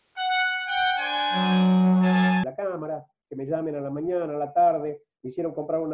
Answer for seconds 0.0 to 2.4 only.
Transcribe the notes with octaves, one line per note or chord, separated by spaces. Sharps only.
F#5
F#5 G5
D4 C5 G#5
F#3
G#5 A5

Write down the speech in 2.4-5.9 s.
la Cámara, que me llamen a la mañana, a la tarde, me hicieron comprar un